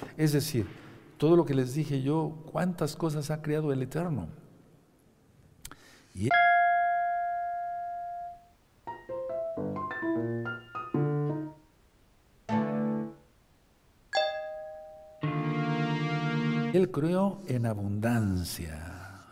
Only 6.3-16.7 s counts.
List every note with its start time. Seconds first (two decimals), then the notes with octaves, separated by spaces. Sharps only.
6.31 F5 G#6
8.87 A#5
9.09 C5
9.29 E5
9.57 G1
9.76 C6
9.91 A6
10.02 E4
10.15 A#2
10.45 F6
10.75 D#6
10.94 D3
11.29 D#4
12.49 D3 E3 A3
14.13 D#5 G5 G#6
15.23 D3 D#3 A#3 F4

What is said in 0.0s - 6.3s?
Es decir, todo lo que les dije yo, cuántas cosas ha creado el Eterno. Y